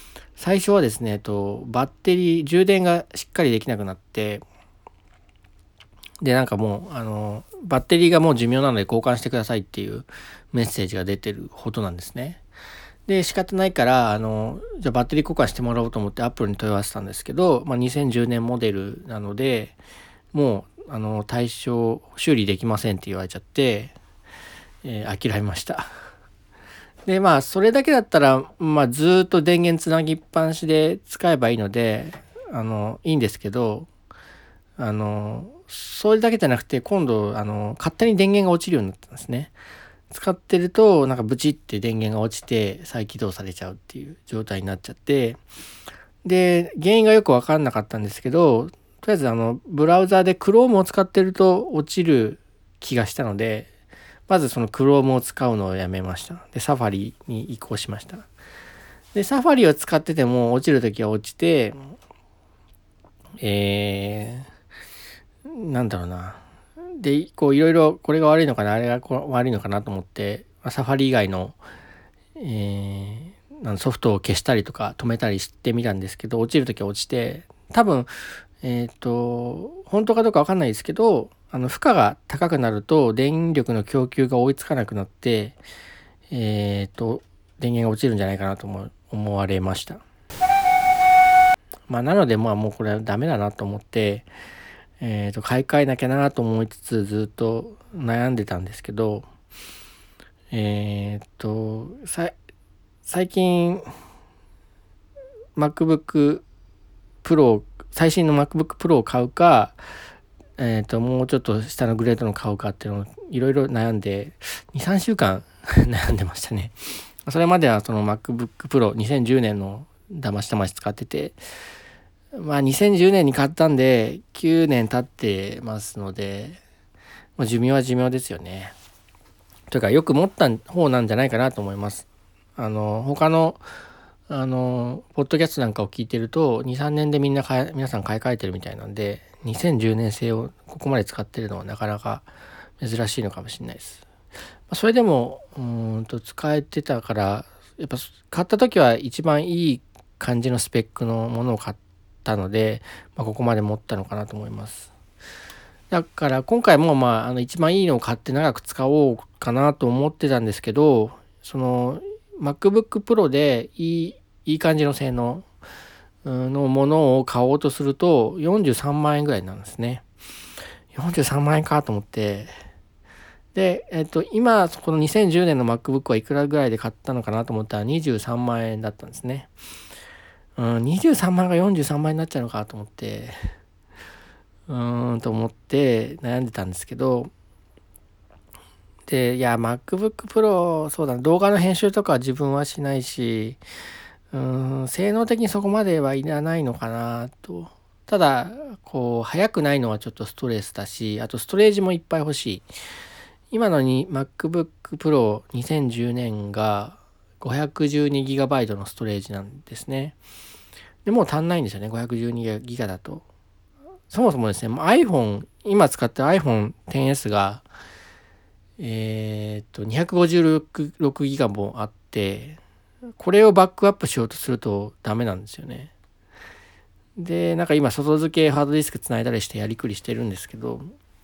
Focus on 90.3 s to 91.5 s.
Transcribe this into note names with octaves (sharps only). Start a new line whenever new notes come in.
F#5
G5
F#5
F#5
F#5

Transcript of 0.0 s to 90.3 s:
最初はですね、と、バッテリー、充電がしっかりできなくなって、で、なんかもう、あの、バッテリーがもう寿命なので交換してくださいっていうメッセージが出てるほどなんですね。で、仕方ないから、あの、じゃバッテリー交換してもらおうと思ってアップルに問い合わせたんですけど、まあ、2010年モデルなので、もう、あの、対象、修理できませんって言われちゃって、えー、諦めました。で、まあ、それだけだったら、まあ、ずっと電源つなぎっぱなしで使えばいいので、あの、いいんですけど、あの、それだけじゃなくて、今度、あの、勝手に電源が落ちるようになったんですね。使ってると、なんかブチって電源が落ちて再起動されちゃうっていう状態になっちゃって、で、原因がよくわかんなかったんですけど、とりあえずあの、ブラウザーで Chrome を使ってると落ちる 気がしたので、まずその Chrome を使うのをやめました。で、サファリに移行しました。で、サファリを使ってても落ちるときは落ちて、えー、なんだろうな。で、こういろいろこれが悪いのかな、あれが悪いのかなと思って、サファリ以外の、えー、ソフトを消したりとか止めたりしてみたんですけど、落ちるときは落ちて、多分、えっ、ー、と、本当かどうかわかんないですけど、あの、負荷が高くなると電力の供給が追いつかなくなって、えっ、ー、と、電源が落ちるんじゃないかなと思われました。